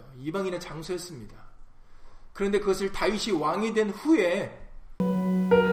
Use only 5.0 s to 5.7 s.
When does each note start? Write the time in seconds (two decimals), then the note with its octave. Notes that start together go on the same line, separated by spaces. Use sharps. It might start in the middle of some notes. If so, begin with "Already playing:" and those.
Already playing: F#3 B4
5.51 A#4